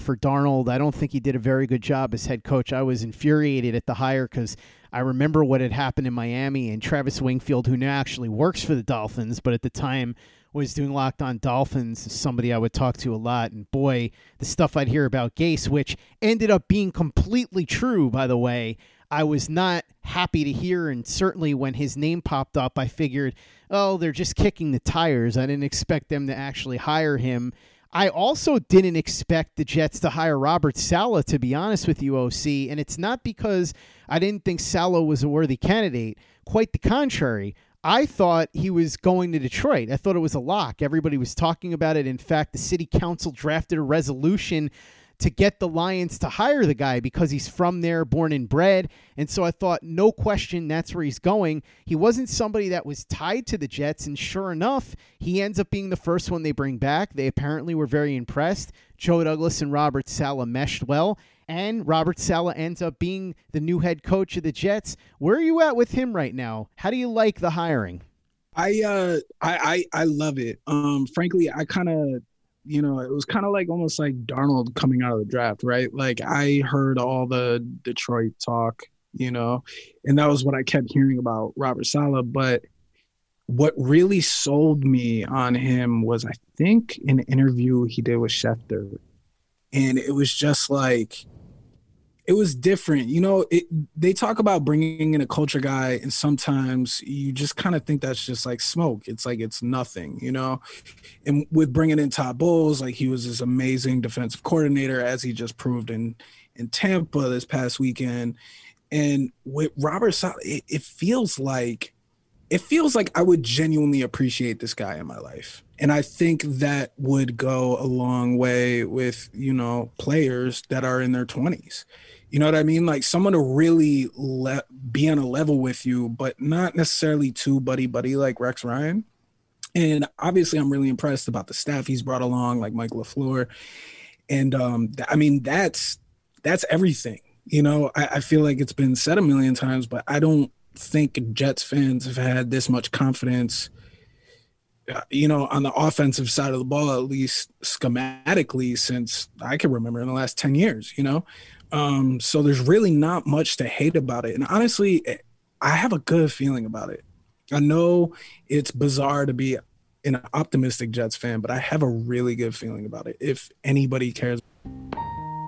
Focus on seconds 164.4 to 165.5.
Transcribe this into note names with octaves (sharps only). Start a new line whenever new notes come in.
F1 C2 C4
D#2 G#2 D3 A#5
D#3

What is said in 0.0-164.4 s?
for Darnold. I don't think he did a very good job as head coach. I was infuriated at the hire because I remember what had happened in Miami and Travis Wingfield, who now actually works for the Dolphins, but at the time was doing Locked On Dolphins, somebody I would talk to a lot. And boy, the stuff I'd hear about Gase, which ended up being completely true, by the way. I was not happy to hear, and certainly when his name popped up, I figured, oh, they're just kicking the tires. I didn't expect them to actually hire him. I also didn't expect the Jets to hire Robert Saleh, to be honest with you, OC. And it's not because I didn't think Saleh was a worthy candidate. Quite the contrary. I thought he was going to Detroit. I thought it was a lock. Everybody was talking about it. In fact, the city council drafted a resolution to get the Lions to hire the guy because he's from there, born and bred. And so I thought, no question, that's where he's going. He wasn't somebody that was tied to the Jets. And sure enough, he ends up being the first one they bring back. They apparently were very impressed. Joe Douglas and Robert Saleh meshed well. And Robert Saleh ends up being the new head coach of the Jets. Where are you at with him right now? How do you like the hiring? I uh I I, I love it. Um frankly, I kind of you know, it was kind of like almost like Darnold coming out of the draft, right? Like I heard all the Detroit talk, you know, and that was what I kept hearing about Robert Saleh. But what really sold me on him was, I think, an interview he did with Schefter. And it was just like, it was different. You know, it, they talk about bringing in a culture guy, and sometimes you just kind of think that's just like smoke. It's like it's nothing, you know. And with bringing in Todd Bowles, like he was this amazing defensive coordinator, as he just proved in in Tampa this past weekend. And with Robert it, it feels like it feels like I would genuinely appreciate this guy in my life. And I think that would go a long way with, you know, players that are in their 20s. You know what I mean? Like someone to really let be on a level with you, but not necessarily too buddy buddy like Rex Ryan. And obviously, I'm really impressed about the staff he's brought along, like Mike LaFleur. And um, I mean, that's that's everything. You know, I, I feel like it's been said a million times, but I don't think Jets fans have had this much confidence, you know, on the offensive side of the ball, at least schematically, since I can remember in the last 10 years, you know? Um, so there's really not much to hate about it. And honestly, I have a good feeling about it. I know it's bizarre to be an optimistic Jets fan, but I have a really good feeling about it if anybody cares